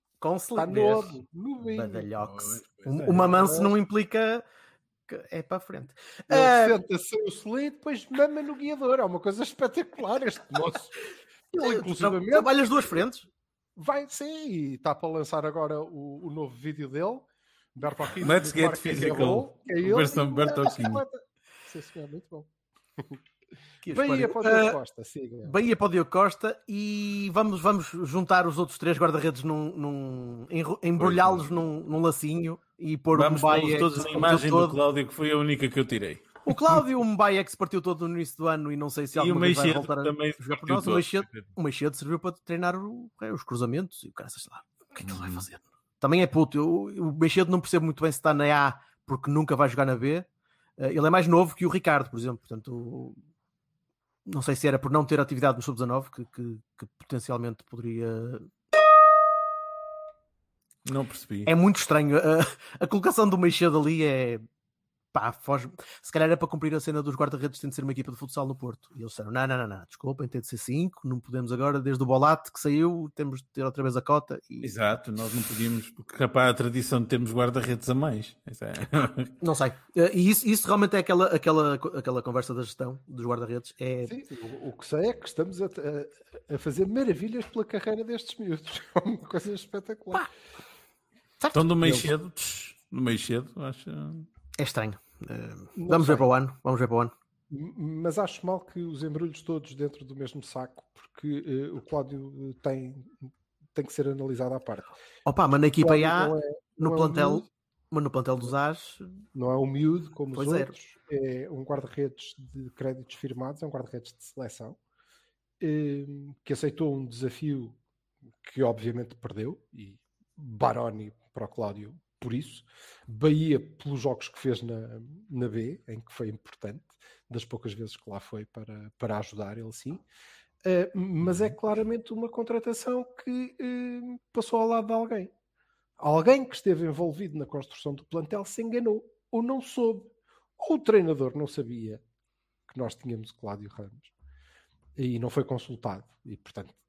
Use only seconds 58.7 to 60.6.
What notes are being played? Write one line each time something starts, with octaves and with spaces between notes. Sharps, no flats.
D#5 E5 D#6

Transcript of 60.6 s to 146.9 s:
Não percebi. É muito estranho. A, a colocação do Meixedo ali é. Pá, foge. Se calhar é para cumprir a cena dos guarda-redes, tem de ser uma equipa de futsal no Porto. E eles disseram: não, não, não, não, desculpem, tem de ser 5, não podemos agora, desde o Bolate que saiu, temos de ter outra vez a cota. E... Exato, nós não podíamos, porque rapaz, a tradição de termos guarda-redes a mais. É- Não sei. Eh, E isso, isso realmente é aquela, aquela, aquela conversa da gestão dos guarda-redes. É, Sim, o, o que sei é que estamos a, a- a fazer maravilhas pela carreira destes miúdos. É uma coisa espetacular. Então do meio cedo, do meio cedo, acho. É estranho. Não vamos sei. ver para o ano. Vamos ver para o ano. Mas acho mal que os embrulhos todos dentro do mesmo saco, porque eh, o Cláudio eh, tem, tem que ser analisado à parte. Opa, mas na equipa A, é, no é plantel, miúdo, mas no plantel dos As, não é um miúdo como Pois os é. outros, é um guarda-redes de créditos firmados, é um guarda-redes de seleção, eh, que aceitou um desafio que obviamente perdeu, e Baroni para o Cláudio por isso, Bahia pelos jogos que fez na, na B, em que foi importante, das poucas vezes que lá foi para, para ajudar ele sim, Eh, mas é claramente uma contratação que eh, passou ao lado de alguém. Alguém que esteve envolvido na construção do plantel se enganou, ou não soube, ou o treinador não sabia que nós tínhamos Cláudio Ramos. E não foi consultado, e portanto